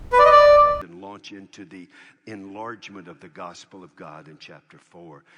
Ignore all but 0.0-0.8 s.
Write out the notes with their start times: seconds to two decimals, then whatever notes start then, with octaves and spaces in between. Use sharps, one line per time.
0.13 B4
0.19 D5
0.25 D#5
0.31 D5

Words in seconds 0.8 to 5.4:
and launch into the enlargement of the gospel of God in chapter 4,